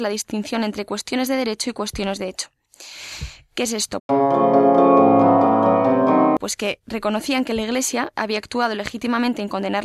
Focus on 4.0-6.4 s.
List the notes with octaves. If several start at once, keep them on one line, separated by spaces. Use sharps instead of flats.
C#3
F3 A3
C#3
F3 A3
A2
F#3 B3
A2
F#3 B3
C3
D#3 F#3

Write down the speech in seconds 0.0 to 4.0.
la distinción entre cuestiones de derecho y cuestiones de hecho. ¿Qué es esto?